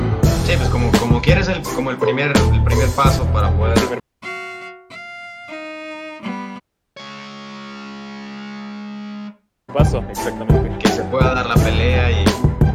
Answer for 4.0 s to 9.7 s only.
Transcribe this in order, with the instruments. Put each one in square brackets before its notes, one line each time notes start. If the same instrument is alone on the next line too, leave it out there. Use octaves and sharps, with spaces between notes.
[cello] F#4 F5
F5
D#4
G3 B3
[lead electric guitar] G#3 C#5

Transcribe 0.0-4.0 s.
Sí, pues como, como quieres el, como el primer, el primer paso para poder Primer